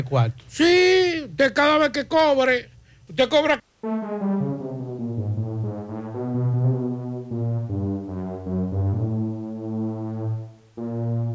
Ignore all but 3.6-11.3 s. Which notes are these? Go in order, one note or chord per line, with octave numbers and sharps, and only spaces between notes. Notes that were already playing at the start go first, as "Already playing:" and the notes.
A3
G#3
G3
C#3
C3
B2
A#2
G#2
A2
G#2
A2
B2
B2
B2
C3
B2
B2
A#2
G2
F#2
F#2
G2
A#2
A2
A#2